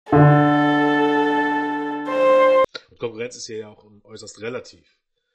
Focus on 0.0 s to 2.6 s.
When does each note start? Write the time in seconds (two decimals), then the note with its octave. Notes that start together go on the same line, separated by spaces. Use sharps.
0.12 D3 A4
2.08 C5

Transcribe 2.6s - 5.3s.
Und Konkurrenz ist ja auch äußerst relativ.